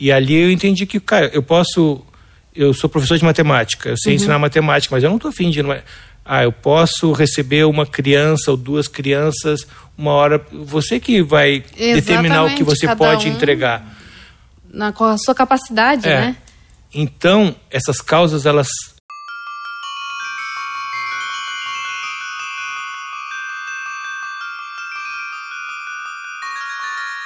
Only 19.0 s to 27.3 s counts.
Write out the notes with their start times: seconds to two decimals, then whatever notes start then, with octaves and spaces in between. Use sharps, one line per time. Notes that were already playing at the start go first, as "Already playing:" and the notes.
19.10 D6
19.28 F6
19.47 D6
19.65 F6
19.83 C#6 F#7
19.97 D#7
20.01 C#6
20.10 D#7
20.20 G6 D7
20.38 E6 C#7
20.57 C#6
20.75 C#6
20.93 C#6 C7
21.06 D7
21.12 F#6
21.20 G7
21.30 C#6 F#7
21.48 F#6 F#7
21.62 F7
21.66 C#6
21.75 E7
21.85 F#6 D#7
22.03 D#6 D7
22.21 F#6
22.39 D#6 E7
22.58 F#6 D#7
22.76 D#6
22.94 F#6
23.13 D6
23.31 G6
23.49 D6
23.67 G6 E7
23.86 D6
24.04 G6
24.23 D6
24.41 F6
24.59 D6
24.78 F6 E7
24.92 D7
24.96 D6
25.05 D#7
25.14 F6
25.19 D7
25.32 D#6
25.51 F#6
25.69 D#6
25.87 F#6
26.06 D#6
26.25 F#6
26.42 C#6 A#6
26.56 G#6
26.61 F6
26.70 G#6
26.80 C#6 A6
26.97 F6 A#6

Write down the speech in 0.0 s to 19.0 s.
E ali eu entendi que, cara, eu posso. Eu sou professor de matemática, eu sei Uhum. ensinar matemática, mas eu não estou afim de. Ah, eu posso receber uma criança ou duas crianças uma hora. Você que vai determinar o que Exatamente, você pode um- entregar. Na, com a sua capacidade, É. né? Então, essas causas, elas